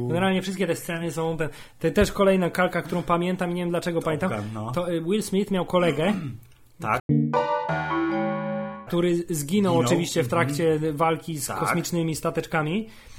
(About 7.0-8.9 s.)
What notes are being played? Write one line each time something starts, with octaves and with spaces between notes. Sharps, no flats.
D3 A#3
B4 D5 A5 A#5 D6
D#2 E5 F#5
E4 B5 C#6
G#3 C#5 G5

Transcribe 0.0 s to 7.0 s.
Generalnie wszystkie te sceny są... Te, te też kolejna kalka, którą pamiętam i nie wiem dlaczego pamiętam. No. To y, Will Smith miał kolegę, Tak.